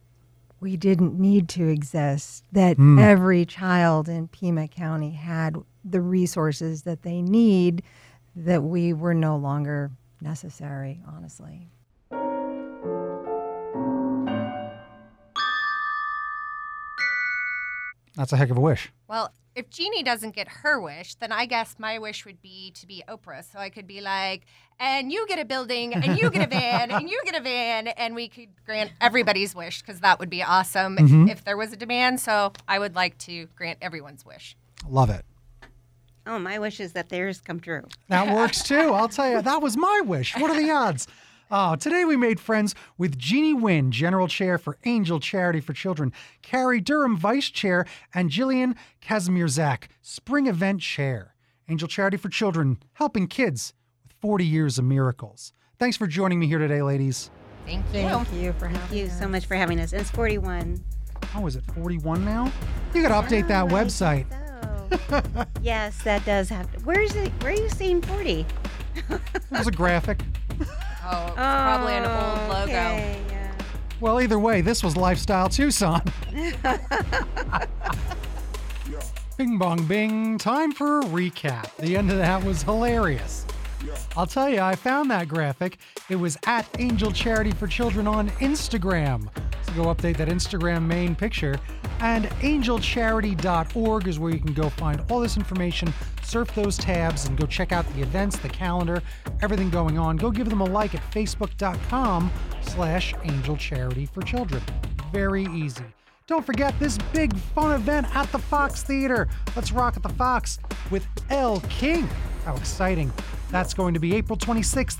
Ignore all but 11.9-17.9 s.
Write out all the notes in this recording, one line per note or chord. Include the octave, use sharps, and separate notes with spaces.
C4 D#4 A#4 C#5
F3 C#4 A4
A4 F5
D#1 C3 C#4 A#5
A2 D5 F#5 C6 G6 F7
D6 D#6 G6 A6
F#6 B6 C#7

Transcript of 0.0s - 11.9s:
we didn't need to exist, that Hmm. every child in Pima County had the resources that they need, that we were no longer necessary, honestly.